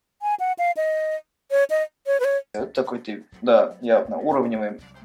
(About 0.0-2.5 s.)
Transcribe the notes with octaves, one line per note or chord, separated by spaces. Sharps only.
G#5
F#5
F5
D#5
C#5
D#5
C#5
B4
C#5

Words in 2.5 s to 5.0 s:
И вот такой ты, да, явно уровневый